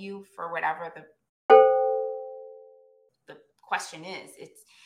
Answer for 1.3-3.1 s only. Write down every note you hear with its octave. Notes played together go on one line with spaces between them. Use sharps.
A4 C5 G5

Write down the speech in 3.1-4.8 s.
the question is, it's,